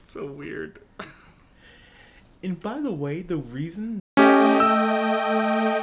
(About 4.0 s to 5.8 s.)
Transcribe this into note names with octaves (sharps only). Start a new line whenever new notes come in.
A3 C#4 G4 D#5 G5
E6